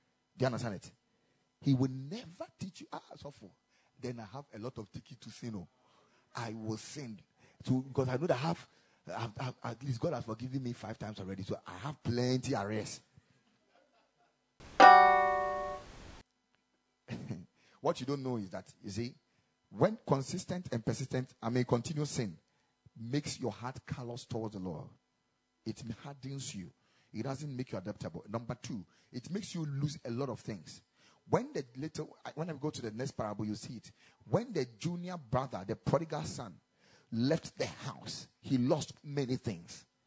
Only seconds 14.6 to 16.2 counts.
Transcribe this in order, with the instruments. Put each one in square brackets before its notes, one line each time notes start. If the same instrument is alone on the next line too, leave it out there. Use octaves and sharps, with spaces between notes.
[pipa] G3 F#4